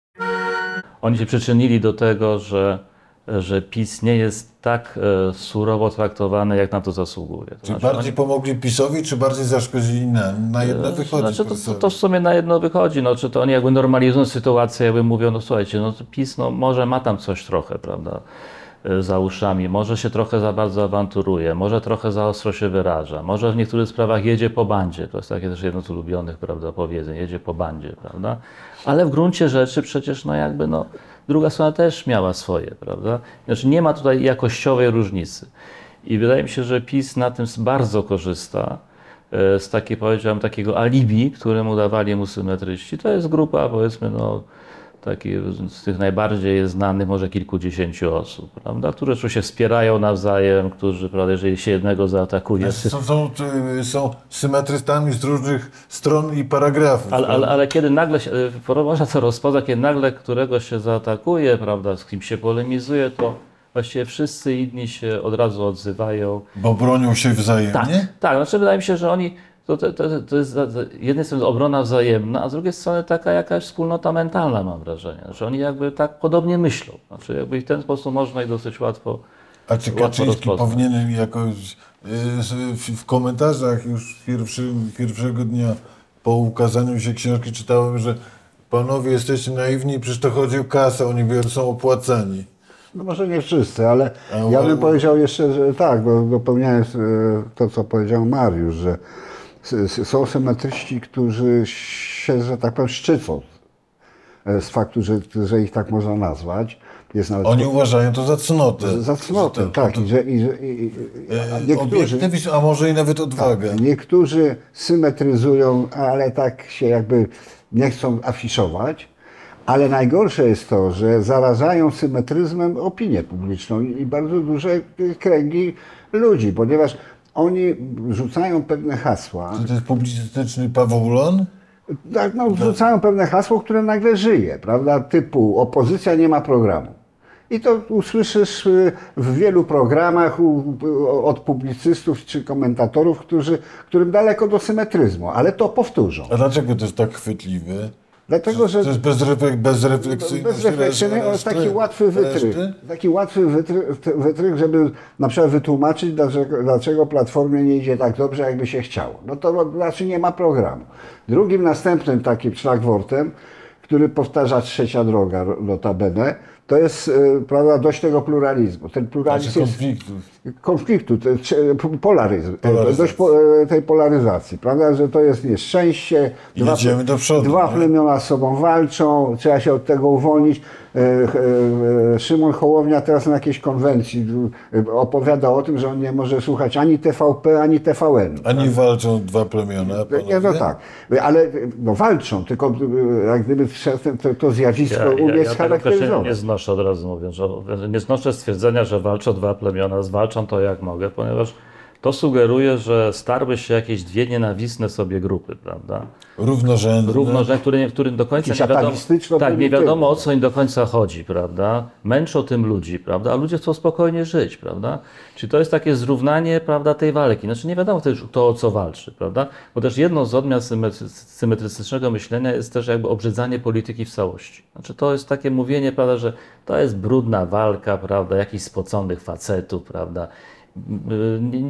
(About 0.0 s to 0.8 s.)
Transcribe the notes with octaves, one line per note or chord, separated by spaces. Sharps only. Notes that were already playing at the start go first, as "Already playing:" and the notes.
F#3 A#4 F#6